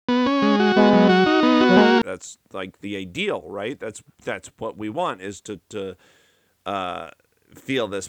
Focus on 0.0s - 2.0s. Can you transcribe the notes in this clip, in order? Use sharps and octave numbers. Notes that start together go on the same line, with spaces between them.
B3
C#4
G#3
F#4
G#3 B3
F#3
F#4
D#4
B3
F#4
F#3
G#3 A#3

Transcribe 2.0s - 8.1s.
That's like the ideal, right? That's that's what we want is to to uh, feel this.